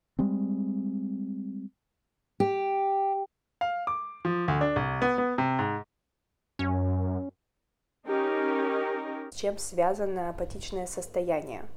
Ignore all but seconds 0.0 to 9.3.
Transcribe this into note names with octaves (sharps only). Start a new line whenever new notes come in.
G3 G#3 C4
G4
F5
D6
F3
D2
D4
C2
B3
B3
C3
G#2
F#2 C#4
C#4 D#4 G4 A#4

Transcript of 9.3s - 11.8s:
чем связано апатичное состояние.